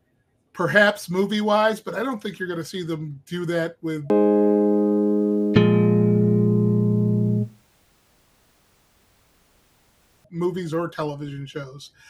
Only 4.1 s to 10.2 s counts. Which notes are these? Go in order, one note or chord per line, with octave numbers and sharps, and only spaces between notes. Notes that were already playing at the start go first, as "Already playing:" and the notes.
Already playing: G#3 D#4 G#4 C5
A#2 F3 G#3